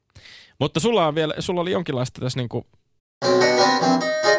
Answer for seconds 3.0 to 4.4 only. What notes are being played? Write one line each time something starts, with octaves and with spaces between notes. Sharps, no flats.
B1 F#2 C4 D6
B2 D4 G4 D#5 F#5
B3 C4 D4 G4 A#4 B4
A#1 E3 C4
D#4
D#4 F4 G#4 D5 D#5